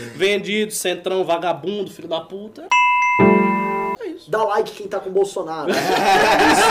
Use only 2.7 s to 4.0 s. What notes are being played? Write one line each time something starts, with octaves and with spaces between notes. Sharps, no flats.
B5 C7 E7
C7
F3 G3 A3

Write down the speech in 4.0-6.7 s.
Era isso. Dá like quem tá com o Bolsonaro.